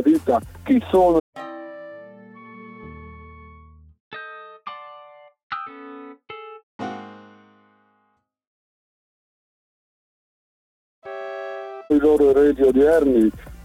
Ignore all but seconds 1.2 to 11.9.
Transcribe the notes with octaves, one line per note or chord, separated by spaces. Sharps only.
E3 C4 E4 D5 D#5 G5
A#2 G3 A4
C#6
D#2
A4 D#5 G6
D5 F#5 A5 C6 D6
G5 D#6 E6 F#6
B3 C#4 A4
G#4 A4
G#2 A#3 C4 F#4 F#5
G4 C#5 E5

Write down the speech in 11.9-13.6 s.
i loro eredi odierni,